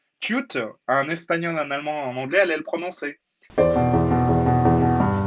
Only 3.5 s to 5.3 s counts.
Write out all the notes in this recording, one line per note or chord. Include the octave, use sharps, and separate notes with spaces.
E2 C5 D5
B2
E2
B2
E2
B2
E2
B2
G2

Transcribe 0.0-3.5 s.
cute, un espagnol, un allemand, un anglais allait le prononcer.